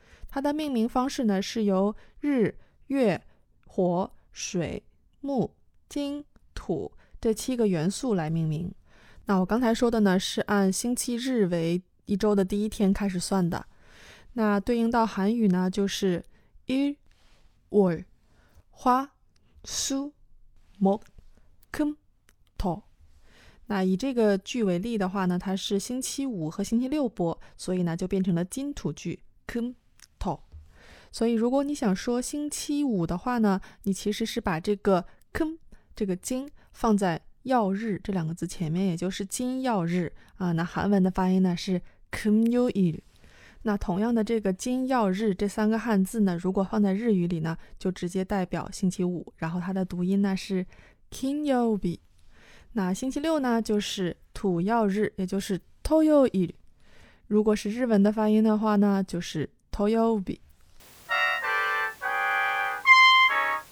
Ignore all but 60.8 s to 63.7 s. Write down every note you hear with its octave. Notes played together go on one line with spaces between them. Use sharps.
F4 F#4 D5 E5 F5 A#5
G4 A4 B4 C5 D5 A5
D4 G#4 B4 C#5 G5
C6
C#4 D#4 G#4 A4 C#5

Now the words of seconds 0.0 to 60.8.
它的命名方式呢是由日、月、火。水、木、金、土这七个元素来命名。那我刚才说的呢，是按星期日为一周的第一天开始算的。那对应到韩语呢，就是일 월、 화、 수、 목、 금、 토。 那以这个剧为例的话呢，它是星期五和星期六播，所以呢就变成了金土剧금 所以如果你想说星期五的话呢，你其实是把这个 k 这个金放在曜日这两个字前面，也就是金曜日啊。那韩文的发音呢是 k m y u i 那同样的这个金曜日这三个汉字呢，如果放在日语里呢，就直接代表星期五，然后它的读音呢是 k i n y o b i 那星期六呢就是土曜日，也就是 toyo i 如果是日文的发音的话呢，就是 toyo b i